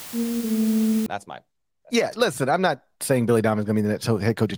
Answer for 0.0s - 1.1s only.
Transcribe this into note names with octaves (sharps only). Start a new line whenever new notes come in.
A#3
A3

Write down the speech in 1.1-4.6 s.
That's my. yeah, listen, I'm not saying Billy Donovan's going to be the next head coach of